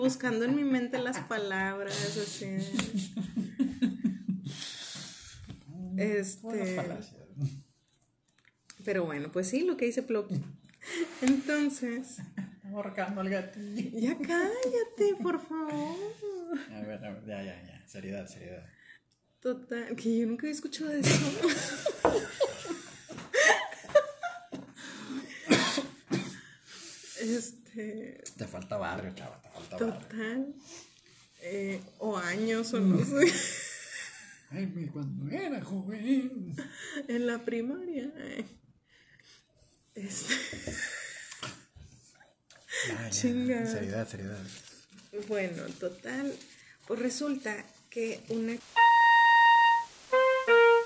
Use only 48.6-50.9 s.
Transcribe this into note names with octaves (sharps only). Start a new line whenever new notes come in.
A#5
C5
A#4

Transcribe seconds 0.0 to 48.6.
buscando en mi mente las palabras, así. Este. Pero bueno, pues sí, lo que dice Plop. Entonces ahorcando al gatillo. Ya cállate, por favor. A ver, a ver, ya, ya, ya. Seriedad, seriedad. Total, que yo nunca he escuchado eso. este. Te falta barrio, chava, te falta barrio. Total. Eh, o años, o no sé. Ay, cuando era joven. En la primaria. Este. Seriedad, seriedad. Bueno, total. Pues resulta que una